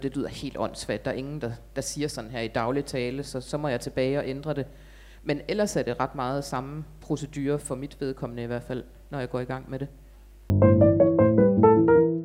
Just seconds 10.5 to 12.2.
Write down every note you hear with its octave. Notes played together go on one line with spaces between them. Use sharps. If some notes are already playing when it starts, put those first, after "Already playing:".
Already playing: G1
A2 C5
E3 D5
E3 C#5
A2 C5
G3 B4
A2
A4
E3
A#4
E3